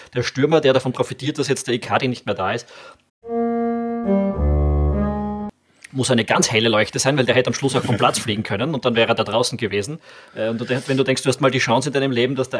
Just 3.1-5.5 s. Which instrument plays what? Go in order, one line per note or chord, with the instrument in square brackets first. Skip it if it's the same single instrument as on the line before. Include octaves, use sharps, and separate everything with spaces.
[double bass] A#3
G3
D2
G#3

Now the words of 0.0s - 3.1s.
der Stürmer, der davon profitiert, dass jetzt der Icardi nicht mehr da ist,